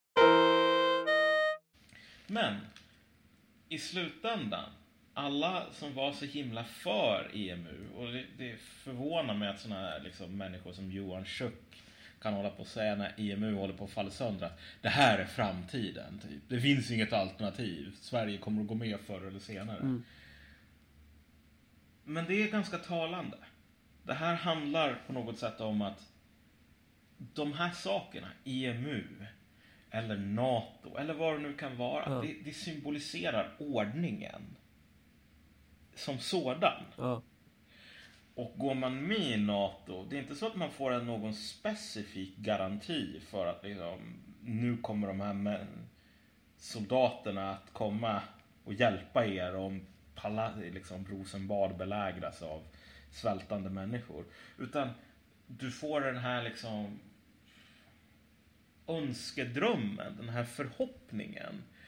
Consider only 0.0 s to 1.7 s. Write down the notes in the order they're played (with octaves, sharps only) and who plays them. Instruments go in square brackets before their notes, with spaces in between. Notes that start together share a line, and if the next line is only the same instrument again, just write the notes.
[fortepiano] E3 A#4 [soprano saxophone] C5
[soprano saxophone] D#5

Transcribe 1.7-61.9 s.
Men i slutändan, alla som var så himla för EMU och det, det förvånar mig att sådana här liksom, människor som Johan Schuck kan hålla på och säga när EMU håller på att falla sönder att det här är framtiden. Typ. Det finns inget alternativ. Sverige kommer att gå med förr eller senare. Mm. Men det är ganska talande. Det här handlar på något sätt om att de här sakerna, EMU eller NATO eller vad det nu kan vara, ja. det, det, symboliserar ordningen som sådan. Ja. Och går man med i NATO, det är inte så att man får någon specifik garanti för att liksom, nu kommer de här soldaterna att komma och hjälpa er om liksom, Rosenbad belägras av svältande människor. Utan du får den här liksom önskedrömmen, den här förhoppningen